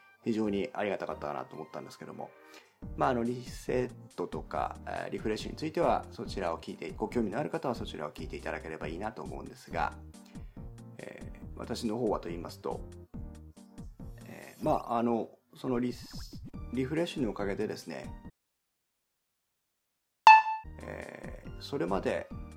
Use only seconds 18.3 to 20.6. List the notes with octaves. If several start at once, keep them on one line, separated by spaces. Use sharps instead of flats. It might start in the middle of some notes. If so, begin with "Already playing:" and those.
A5